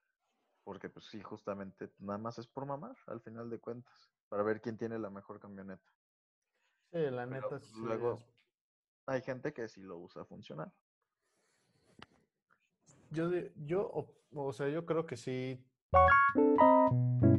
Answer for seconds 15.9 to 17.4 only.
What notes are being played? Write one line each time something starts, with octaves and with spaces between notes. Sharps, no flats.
E2 C#5 F#5 C#6
C#6 F6 G#6
C4 D4 A4
C4 D#5 A#5 B5
B2
G2 B2 G#3 C#4 E4